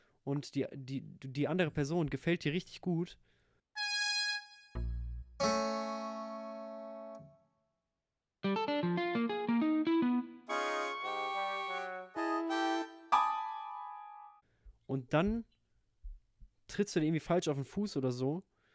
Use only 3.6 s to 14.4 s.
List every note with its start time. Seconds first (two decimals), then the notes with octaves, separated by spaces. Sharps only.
3.78 G#5
4.75 A#1
5.40 A3 C#4
8.44 G3
8.56 A4
8.68 D4
8.83 F3
8.97 F4
9.15 A#3
9.29 G#4
9.49 A#3
9.61 D#4
9.87 E4
10.02 B3
10.49 C#4 D#4 F4 G#4 C#6
11.04 G#2 G4
11.35 G3
11.69 F#3
12.16 E4 G#4 D#5 A5
12.50 G4 A4 G5
13.12 G#5 A5 B5 D6 D#6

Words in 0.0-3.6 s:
und die, die, die andere Person gefällt dir richtig gut